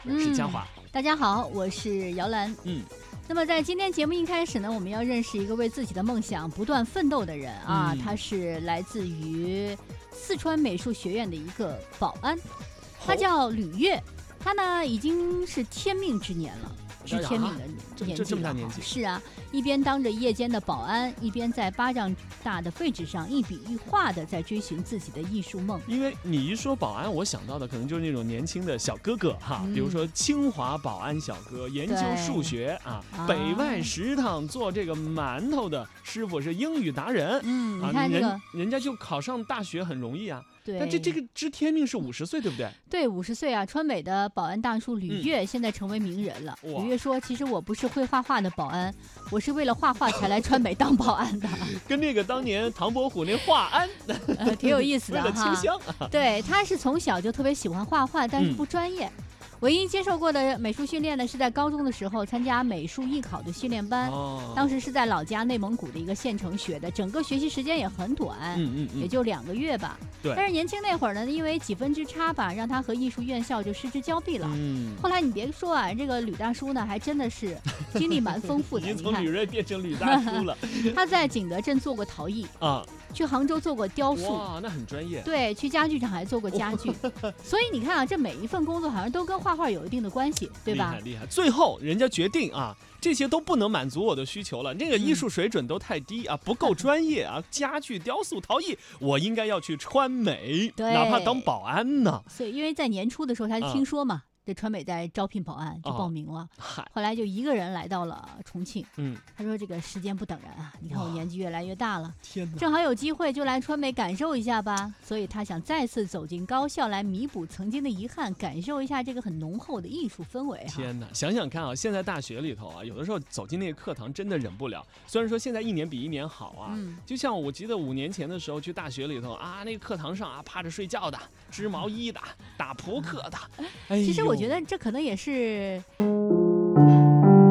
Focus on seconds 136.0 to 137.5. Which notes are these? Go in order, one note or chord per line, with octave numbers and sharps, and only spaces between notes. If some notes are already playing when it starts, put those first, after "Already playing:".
Already playing: G#3
F3
D3
G3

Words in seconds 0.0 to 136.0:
我是嘉华，大家好，我是姚兰。嗯，那么在今天节目一开始呢，我们要认识一个为自己的梦想不断奋斗的人啊，嗯他是来自于四川美术学院的一个保安，他叫吕月，他呢已经是天命之年了。是天命的年这年纪了这这么大年纪是啊，一边当着夜间的保安，一边在巴掌大的废纸上一笔一画的在追寻自己的艺术梦。因为你一说保安，我想到的可能就是那种年轻的小哥哥哈，嗯比如说清华保安小哥，研究数学啊，啊北外食堂做这个馒头的师傅是英语达人。嗯，啊，你看这人个，人家就考上大学很容易啊，对，但这这个知天命是五十岁，对不对？对，五十岁啊，川美的保安大叔吕越现在成为名人了。嗯吕越说：“其实我不是会画画的保安，我是为了画画才来川美当保安的，跟那个当年唐伯虎那画安呃，挺有意思的哈。对，他是从小就特别喜欢画画，但是嗯不专业。唯一接受过的美术训练呢，是在高中的时候参加美术艺考的训练班，哦当时是在老家内蒙古的一个县城学的，整个学习时间也很短。嗯嗯嗯，也就两个月吧，对但是年轻那会儿呢，因为几分之差吧，让他和艺术院校就失之交臂了。嗯，后来你别说啊，这个吕大叔呢，还真的是经历蛮丰富已的。从吕，瑞变成吕大叔了他在景德镇做过陶艺，啊！去杭州做过雕塑，哇，那很专业。对，去家具厂还做过家具。所以你看啊，这每一份工作好像都跟画画有一定的关系，对吧厉害？厉害！最后人家决定啊，这些都不能满足我的需求了，那个艺术水准都太低啊，不够专业啊。家具、雕塑、陶艺，我应该要去川美，对哪怕当保安呢。所以因为在年初的时候，他就听说嘛，这川美在招聘保安，就啊报名了。嗨，后来就一个人来到了重庆。嗯，他说：“这个时间不等人啊，你看我年纪越来越大了，天哪！正好有机会就来川美感受一下吧。所以他想再次走进高校来弥补曾经的遗憾，感受一下这个很浓厚的艺术氛围哈。天哪！想想看啊，现在大学里头啊，有的时候走进那个课堂真的忍不了。虽然说现在一年比一年好啊，嗯就像我记得五年前的时候去大学里头啊，那个课堂上啊趴着睡觉的、织毛衣的、打扑克的。其实我觉得这可能也是